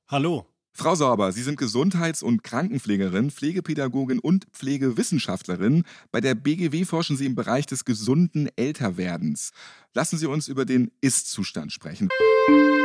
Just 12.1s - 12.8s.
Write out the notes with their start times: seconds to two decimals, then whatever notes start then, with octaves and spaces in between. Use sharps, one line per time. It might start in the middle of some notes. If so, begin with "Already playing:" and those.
Already playing: C5
12.20 A4
12.48 D4